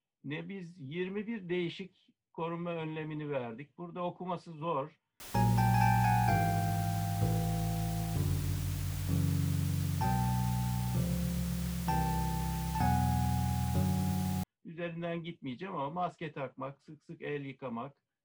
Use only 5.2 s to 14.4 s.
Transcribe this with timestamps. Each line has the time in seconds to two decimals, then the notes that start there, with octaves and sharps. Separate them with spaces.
5.34 A#1 A#2 F#3 G#5 A#5
5.58 G5 A5
5.74 G#5
5.81 G5 A5
6.04 F#5 G#5
6.28 G#1 G#2 E3 F5 G5
7.21 A1 A2 E3
8.15 G1 F#2 D3
9.09 F#2 C#3 E3
10.01 C2 B2 F#3 G5 A5
10.95 C#2 C3 F3
11.88 C2 C3 E3 G5 A5
12.75 A5
12.80 E2 B2 F#3 F#5 G#5
13.74 F#2 D3 F#3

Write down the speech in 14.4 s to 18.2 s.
Üzerinden gitmeyeceğim ama maske takmak, sık sık el yıkamak,